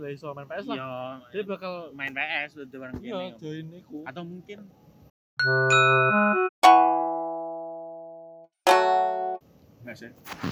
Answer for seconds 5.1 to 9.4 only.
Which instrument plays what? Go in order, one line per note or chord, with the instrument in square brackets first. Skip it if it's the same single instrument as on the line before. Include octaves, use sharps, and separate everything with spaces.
[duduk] C3 [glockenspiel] F#6
[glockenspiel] E6 F#6 D#7
[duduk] G#3
F#4
[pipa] E3 F#5 C#6
F#3 A3 F#4